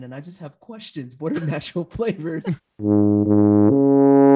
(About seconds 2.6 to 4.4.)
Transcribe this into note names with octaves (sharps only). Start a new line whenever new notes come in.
G#2
G#2
C#3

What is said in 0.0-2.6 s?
And I just have questions. What are natural flavors?